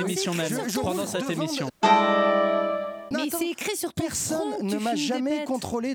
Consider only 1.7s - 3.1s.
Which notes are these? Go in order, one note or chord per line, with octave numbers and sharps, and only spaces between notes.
G2 G#3 E4 A4 D5 D#5 G5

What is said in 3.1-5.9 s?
Non, Mais c'est écrit sur ton Personne front, ne tu m'a fumes des jamais contrôlé